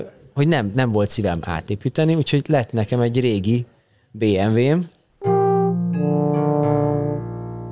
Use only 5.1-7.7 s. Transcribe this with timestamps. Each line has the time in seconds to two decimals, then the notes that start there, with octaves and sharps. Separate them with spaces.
5.24 A#2 F3 G4
5.93 D3 G#4 E7
6.34 D#3 C#4 D5
6.63 A#1